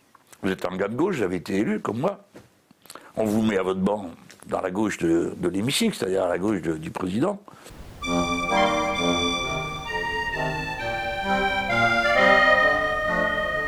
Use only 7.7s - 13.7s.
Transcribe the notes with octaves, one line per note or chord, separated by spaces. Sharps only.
F2 D6
D#3 G3 A#3 D6
C6
D6
F2 D6
C3 D#3
F2 A#5
C3 D#3 A5
A#2 G5
G3
C4
A#2 F5
D5
G3 C4 D#5
D3
F3 A3 D4
D3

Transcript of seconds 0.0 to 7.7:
Vous êtes un gars de gauche, vous avez été élu, comme moi. On vous met à votre banc dans la gauche de, l'hémicycle, c'est-à-dire à la gauche du président,